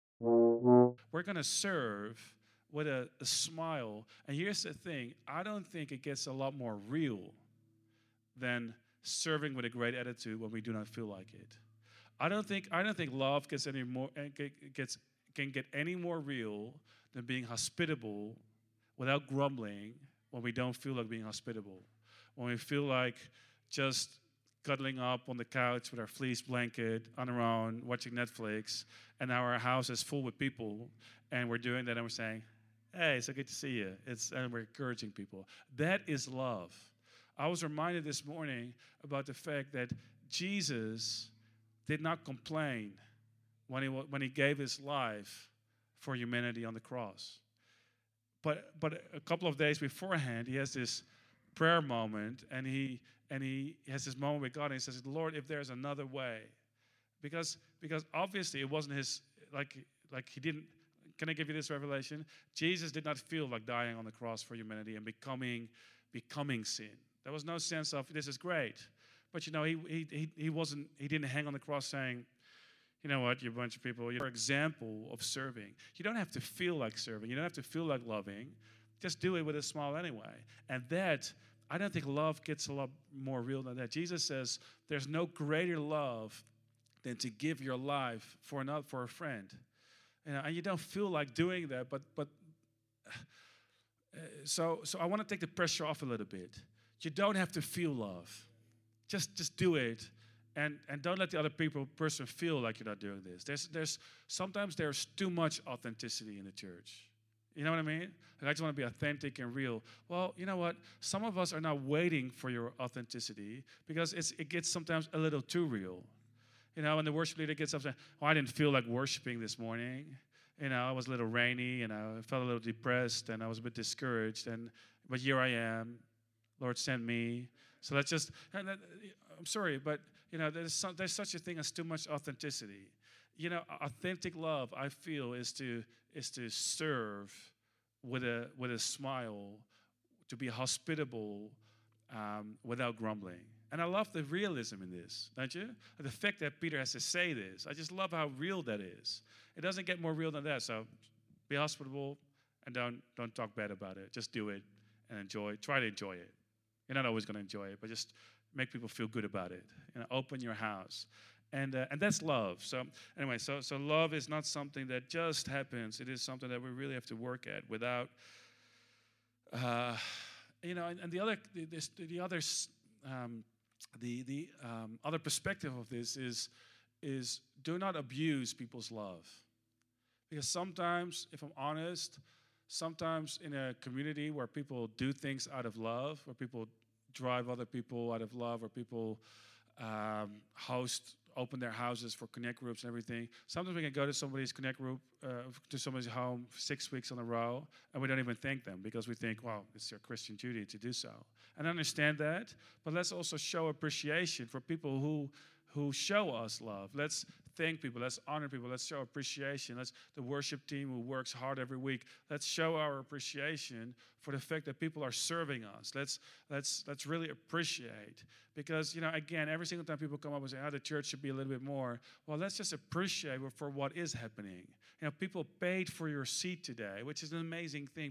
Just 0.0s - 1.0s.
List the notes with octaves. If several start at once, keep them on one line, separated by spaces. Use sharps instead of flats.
A#2
B2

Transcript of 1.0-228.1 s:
We're going to serve with a, a smile. And here's the thing I don't think it gets a lot more real than serving with a great attitude when we do not feel like it. I don't think I don't think love gets any more eh, gets can get any more real than being hospitable without grumbling when we don't feel like being hospitable. When we feel like just cuddling up on the couch with our fleece blanket on our own, watching Netflix, and now our house is full with people, and we're doing that and we're saying, Hey, it's so good to see you. It's and we're encouraging people. That is love. I was reminded this morning about the fact that Jesus did not complain when he, when he gave his life for humanity on the cross. But, but a couple of days beforehand, he has this prayer moment and he, and he has this moment with God and he says, Lord, if there's another way. Because, because obviously it wasn't his, like, like he didn't, can I give you this revelation? Jesus did not feel like dying on the cross for humanity and becoming, becoming sin. There was no sense of this is great. But you know, he, he, he wasn't, he didn't hang on the cross saying, you know what, you bunch of people, you're an example of serving. You don't have to feel like serving, you don't have to feel like loving. Just do it with a smile anyway. And that, I don't think love gets a lot more real than that. Jesus says there's no greater love than to give your life for another, for a friend. And you don't feel like doing that, but but uh, so so I want to take the pressure off a little bit. You don't have to feel love. Just, just do it. And, and don't let the other people person feel like you're not doing this. There's, there's sometimes there's too much authenticity in the church. You know what I mean? Like I just want to be authentic and real. Well, you know what? Some of us are not waiting for your authenticity because it gets sometimes a little too real. You know, when the worship leader gets up saying, Oh, I didn't feel like worshiping this morning. You know, it was a little rainy and I felt a little depressed and I was a bit discouraged. And but here I am. Lord, send me. So that's just, I'm sorry, but you know, there's, some, there's such a thing as too much authenticity. You know, authentic love, I feel, is to is to serve with a with a smile, to be hospitable um, without grumbling. And I love the realism in this, don't you? The fact that Peter has to say this, I just love how real that is. It doesn't get more real than that. So be hospitable and don't don't talk bad about it. Just do it and enjoy. Try to enjoy it. You're not always going to enjoy it, but just make people feel good about it. You know, open your house. And, uh, and that's love. So anyway, so, so love is not something that just happens. It is something that we really have to work at without, uh, you know, and, and, the other, this, the other, um, the, the um, other perspective of this is, is do not abuse people's love. Because sometimes, if I'm honest, sometimes in a community where people do things out of love, where people drive other people out of love, where people um, host, open their houses for connect groups and everything. Sometimes we can go to somebody's connect group, uh, to somebody's home six weeks in a row, and we don't even thank them because we think, well, it's their Christian duty to do so. And I understand that, but let's also show appreciation for people who who show us love. Let's thank people. Let's honor people. Let's show appreciation. Let's the worship team who works hard every week. Let's show our appreciation for the fact that people are serving us. Let's let's let's really appreciate because you know again every single time people come up and say, "Oh, the church should be a little bit more." Well, let's just appreciate for what is happening. You know, people paid for your seat today, which is an amazing thing.